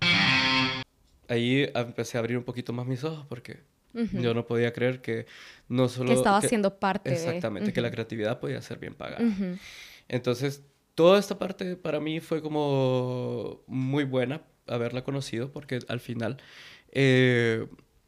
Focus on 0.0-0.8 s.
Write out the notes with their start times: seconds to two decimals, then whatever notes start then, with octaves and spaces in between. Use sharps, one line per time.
0.02 F3
0.14 G2
0.25 C3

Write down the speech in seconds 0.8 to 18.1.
Ahí empecé a abrir un poquito más mis ojos porque yo no podía creer que no solo... Que estaba siendo parte Exactamente, que la creatividad podía ser bien pagada. Entonces, toda esta parte para mí fue como muy buena haberla conocido porque al final eh,